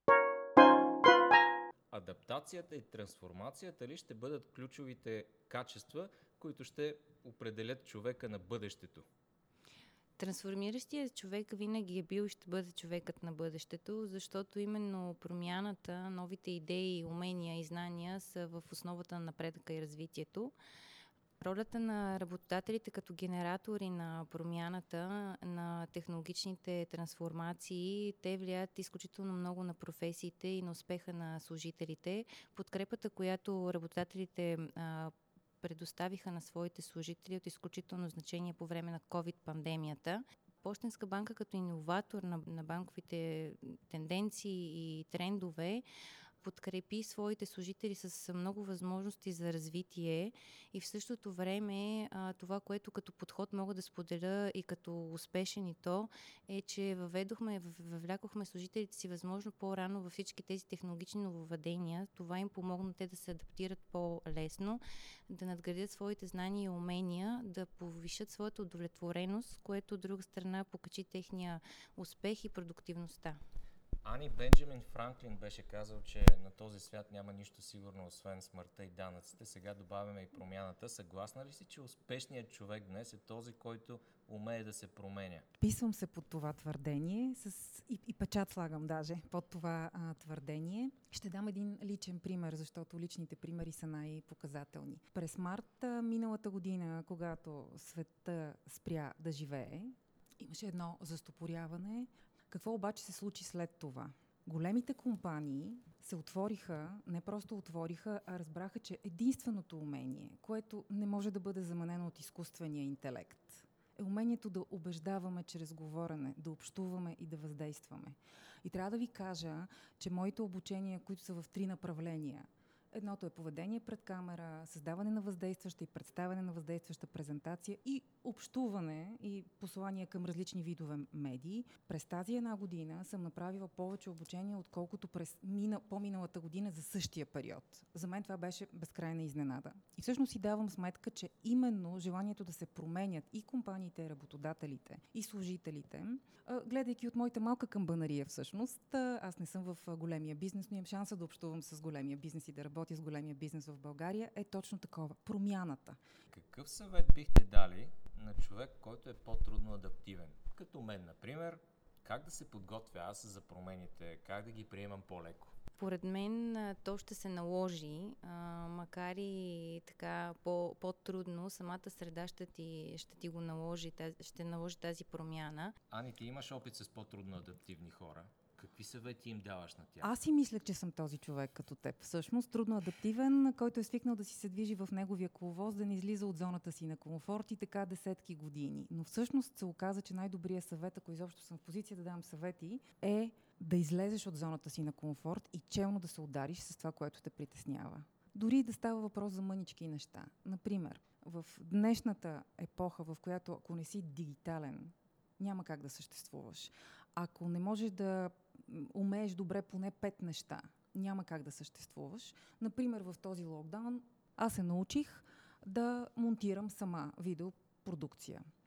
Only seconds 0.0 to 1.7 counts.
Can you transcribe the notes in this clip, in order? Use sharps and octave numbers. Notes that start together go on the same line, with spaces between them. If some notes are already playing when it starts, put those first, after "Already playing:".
A#4 C#5
C#4 D#4 F4 C5 G#5 C6
F4 B4 C6
G#5 A#5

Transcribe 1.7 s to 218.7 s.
Адаптацията и трансформацията ли ще бъдат ключовите качества, които ще определят човека на бъдещето? Трансформиращият човек винаги е бил и ще бъде човекът на бъдещето, защото именно промяната, новите идеи, умения и знания са в основата на напредъка и развитието. Ролята на работодателите като генератори на промяната, на технологичните трансформации, те влияят изключително много на професиите и на успеха на служителите. Подкрепата, която работодателите предоставиха на своите служители от изключително значение по време на COVID-пандемията. Пощенска банка като иноватор на, на банковите тенденции и трендове подкрепи своите служители с много възможности за развитие и в същото време а, това, което като подход мога да споделя и като успешен и то, е, че въведохме, въвлякохме служителите си възможно по-рано във всички тези технологични нововведения. Това им помогна те да се адаптират по-лесно, да надградят своите знания и умения, да повишат своята удовлетвореност, което от друга страна покачи техния успех и продуктивността. Ани Бенджамин Франклин беше казал, че на този свят няма нищо сигурно, освен смъртта и данъците. Сега добавяме и промяната. Съгласна ли си, че успешният човек днес е този, който умее да се променя? Писвам се под това твърдение с... и, и печат слагам даже под това а, твърдение. Ще дам един личен пример, защото личните примери са най-показателни. През март миналата година, когато света спря да живее, имаше едно застопоряване какво обаче се случи след това? Големите компании се отвориха, не просто отвориха, а разбраха, че единственото умение, което не може да бъде заменено от изкуствения интелект, е умението да убеждаваме чрез говорене, да общуваме и да въздействаме. И трябва да ви кажа, че моите обучения, които са в три направления– Едното е поведение пред камера, създаване на въздействаща и представяне на въздействаща презентация и общуване и послания към различни видове медии. През тази една година съм направила повече обучение, отколкото през мина, по-миналата година за същия период. За мен това беше безкрайна изненада. И всъщност си давам сметка, че именно желанието да се променят и компаниите, работодателите, и служителите, гледайки от моята малка камбанария всъщност, аз не съм в големия бизнес, но имам шанса да общувам с големия бизнес и да работя работи с големия бизнес в България, е точно такова. Промяната. Какъв съвет бихте дали на човек, който е по-трудно адаптивен? Като мен, например, как да се подготвя аз за промените, как да ги приемам по-леко? Според мен то ще се наложи, а, макар и така по, по-трудно, самата среда ще ти, ще ти го наложи, ще наложи тази промяна. Ани, ти имаш опит с по-трудно адаптивни хора. Какви съвети им даваш на тях? Аз си мисля, че съм този човек като теб. Всъщност, трудно адаптивен, който е свикнал да си се движи в неговия коловоз, да не излиза от зоната си на комфорт и така десетки години. Но всъщност се оказа, че най-добрият съвет, ако изобщо съм в позиция да дам съвети, е да излезеш от зоната си на комфорт и челно да се удариш с това, което те притеснява. Дори да става въпрос за мънички неща. Например, в днешната епоха, в която ако не си дигитален, няма как да съществуваш. Ако не можеш да умееш добре поне пет неща, няма как да съществуваш. Например, в този локдаун аз се научих да монтирам сама видеопродукция.